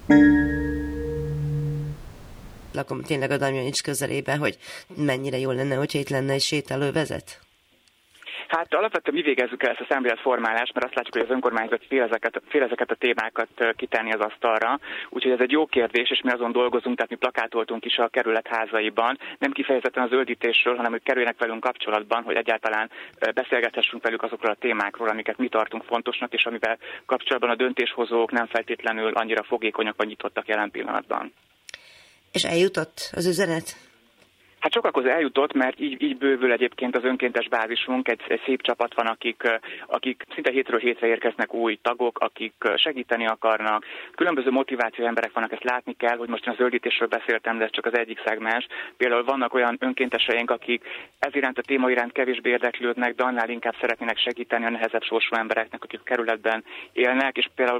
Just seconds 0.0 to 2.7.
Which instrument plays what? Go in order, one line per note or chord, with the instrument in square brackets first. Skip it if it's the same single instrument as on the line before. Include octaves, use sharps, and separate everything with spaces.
[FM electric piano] C#2 D3 A#4 G#6 A#6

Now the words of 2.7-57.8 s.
lakom tényleg a Damjanics közelében, hogy mennyire jó lenne, hogyha itt lenne egy sétálóvezet? Hát alapvetően mi végezzük el ezt a szemléletformálást, mert azt látjuk, hogy az önkormányzat fél ezeket, fél ezeket a témákat kitenni az asztalra. Úgyhogy ez egy jó kérdés, és mi azon dolgozunk, tehát mi plakátoltunk is a kerület házaiban, nem kifejezetten az zöldítésről, hanem hogy kerüljenek velünk kapcsolatban, hogy egyáltalán beszélgethessünk velük azokról a témákról, amiket mi tartunk fontosnak, és amivel kapcsolatban a döntéshozók nem feltétlenül annyira fogékonyak vagy nyitottak jelen pillanatban. És eljutott az üzenet? Hát sokakhoz eljutott, mert így, így bővül egyébként az önkéntes bázisunk, egy, egy szép csapat van, akik, akik szinte hétről hétre érkeznek új tagok, akik segíteni akarnak. Különböző motiváció emberek vannak, ezt látni kell, hogy most a zöldítésről beszéltem, de ez csak az egyik szegmens. Például vannak olyan önkénteseink, akik ez iránt a téma iránt kevésbé érdeklődnek, de annál inkább szeretnének segíteni a nehezebb sorsú embereknek, akik kerületben élnek, és például